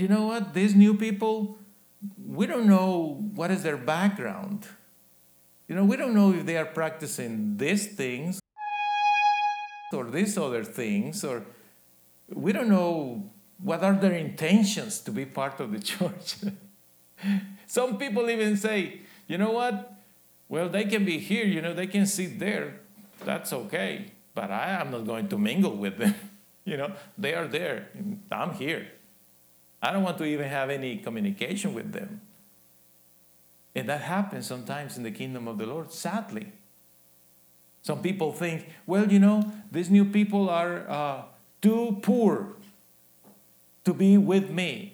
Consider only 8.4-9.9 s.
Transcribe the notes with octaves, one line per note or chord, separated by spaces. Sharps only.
G#5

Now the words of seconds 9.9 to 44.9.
or these other things, or we don't know what are their intentions to be part of the church. Some people even say, you know what? Well, they can be here, you know, they can sit there. That's okay. But I am not going to mingle with them. you know, they are there. I'm here. I don't want to even have any communication with them. And that happens sometimes in the kingdom of the Lord, sadly. Some people think, well, you know, these new people are uh, too poor to be with me